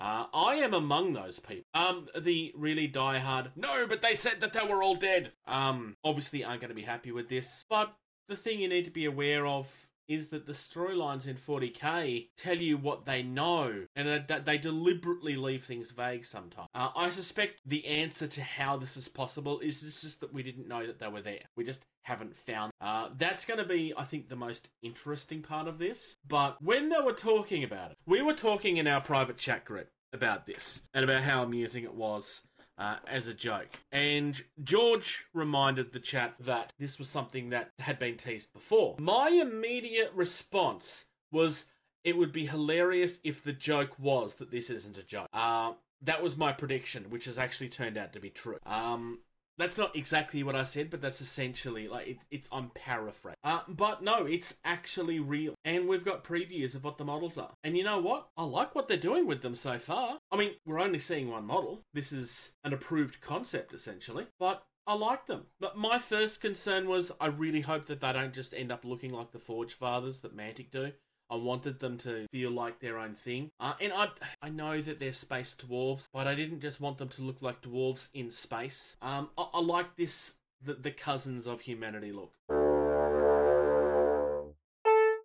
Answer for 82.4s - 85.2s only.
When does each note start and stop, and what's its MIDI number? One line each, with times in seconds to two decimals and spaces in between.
82.49 84.45 38
84.86 85.12 69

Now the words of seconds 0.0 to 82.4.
Uh, I am among those people. Um, the really diehard, no, but they said that they were all dead. Um, obviously aren't going to be happy with this. But the thing you need to be aware of is that the storylines in 40k tell you what they know, and that they deliberately leave things vague sometimes. Uh, I suspect the answer to how this is possible is just that we didn't know that they were there. We just haven't found. Uh, that's going to be, I think, the most interesting part of this. But when they were talking about it, we were talking in our private chat group about this and about how amusing it was uh, as a joke. And George reminded the chat that this was something that had been teased before. My immediate response was it would be hilarious if the joke was that this isn't a joke. Uh, that was my prediction, which has actually turned out to be true. Um, that's not exactly what I said, but that's essentially like it, it's. I'm paraphrasing. Uh, but no, it's actually real, and we've got previews of what the models are. And you know what? I like what they're doing with them so far. I mean, we're only seeing one model. This is an approved concept essentially, but I like them. But my first concern was I really hope that they don't just end up looking like the Forge Fathers that Mantic do. I wanted them to feel like their own thing. Uh, and I I know that they're space dwarves, but I didn't just want them to look like dwarves in space. Um, I, I like this the, the cousins of humanity look.